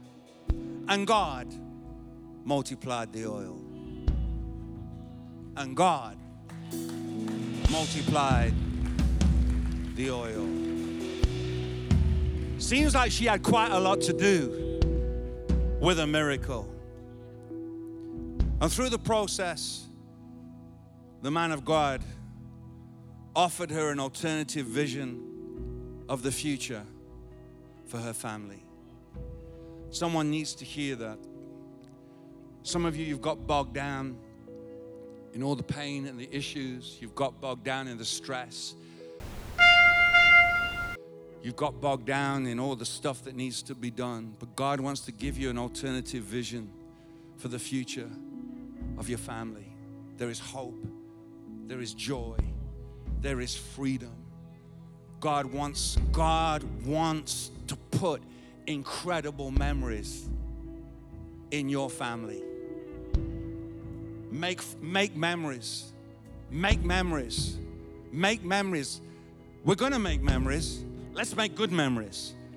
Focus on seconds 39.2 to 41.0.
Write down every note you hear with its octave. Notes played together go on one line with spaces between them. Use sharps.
F5
F5